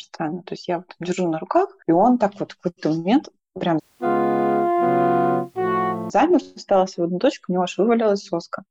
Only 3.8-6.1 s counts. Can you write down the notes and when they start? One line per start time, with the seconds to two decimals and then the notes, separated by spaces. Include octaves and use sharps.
4.02 C#3 G#3 B3 F4
4.79 C#3 F#3 B3
5.55 A2 F3 A3 F#4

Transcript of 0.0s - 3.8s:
странно. То есть я вот держу на руках, и он так вот в какой-то момент прям